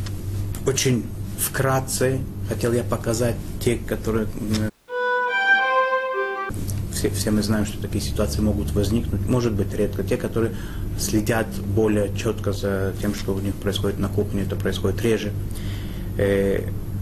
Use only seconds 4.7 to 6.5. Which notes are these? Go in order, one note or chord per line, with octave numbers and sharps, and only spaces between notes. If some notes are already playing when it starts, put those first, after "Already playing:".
B4
G5
C5
G4